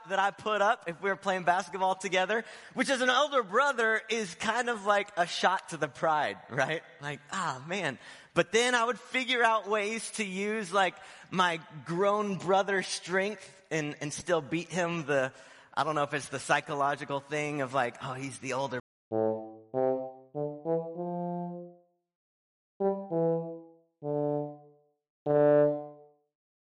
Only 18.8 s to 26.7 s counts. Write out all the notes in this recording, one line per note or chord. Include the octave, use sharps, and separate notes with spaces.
A2
C3
D3
E3
F3
G3
E3
D3
D3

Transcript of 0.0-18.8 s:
that I put up if we were playing basketball together, which as an elder brother is kind of like a shot to the pride, right? Like, ah, man. But then I would figure out ways to use like my grown brother strength and, and still beat him the, I don't know if it's the psychological thing of like, oh, he's the older